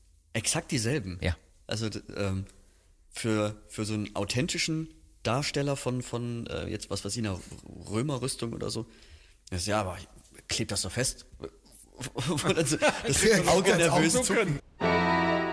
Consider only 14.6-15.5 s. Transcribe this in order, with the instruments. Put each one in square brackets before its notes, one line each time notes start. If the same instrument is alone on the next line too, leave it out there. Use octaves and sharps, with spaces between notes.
[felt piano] F2 A4 C#7 [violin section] E4 A#5 [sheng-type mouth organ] F#4 G4 [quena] D#5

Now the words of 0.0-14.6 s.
exakt dieselben. Ja. Also ähm, für, für so einen authentischen Darsteller von, von äh, jetzt was weiß ich, einer Römerrüstung oder so, das ja, aber klebt das so fest. Wo dann so das Auge ganz nervös aufzucken.